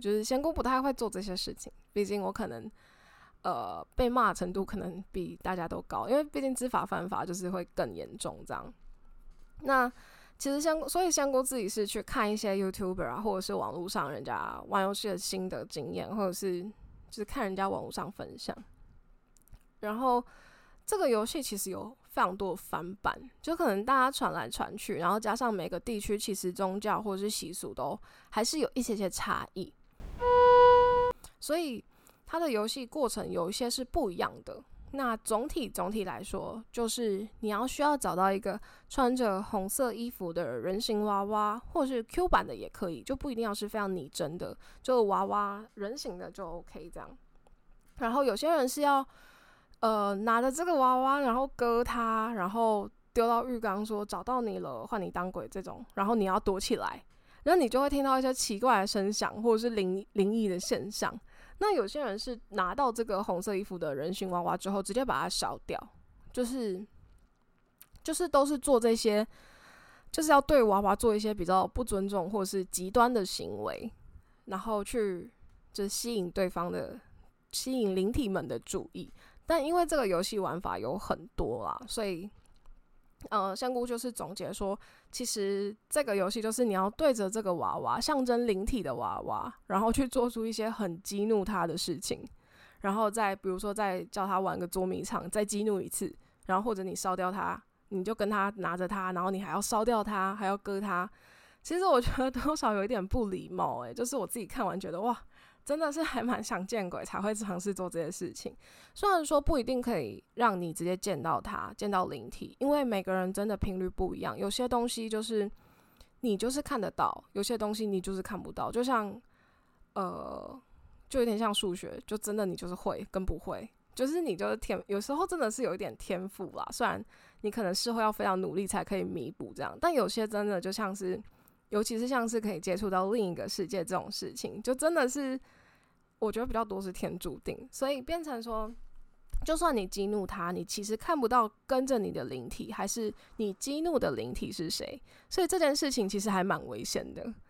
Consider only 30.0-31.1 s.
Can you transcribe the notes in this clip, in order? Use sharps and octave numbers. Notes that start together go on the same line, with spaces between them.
B4